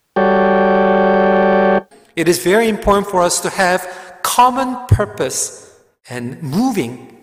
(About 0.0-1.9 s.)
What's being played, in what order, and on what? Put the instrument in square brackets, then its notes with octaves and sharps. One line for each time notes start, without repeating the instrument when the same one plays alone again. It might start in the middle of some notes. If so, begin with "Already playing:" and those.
[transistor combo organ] G3 F#4 A4 C#5 D5 G5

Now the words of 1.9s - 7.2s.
it is very important for us to have common purpose and moving